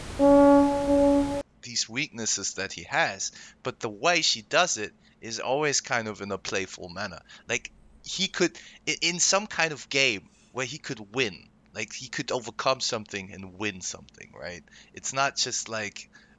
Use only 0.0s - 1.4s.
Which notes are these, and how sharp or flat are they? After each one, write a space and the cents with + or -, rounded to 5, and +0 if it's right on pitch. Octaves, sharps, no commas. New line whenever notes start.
C#4 +35
C#4 +35